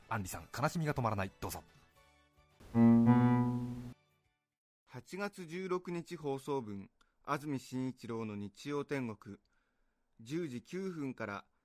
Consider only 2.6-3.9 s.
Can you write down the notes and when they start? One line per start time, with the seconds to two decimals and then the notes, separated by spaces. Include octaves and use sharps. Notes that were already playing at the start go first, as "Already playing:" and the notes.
2.75 A#2
3.06 B2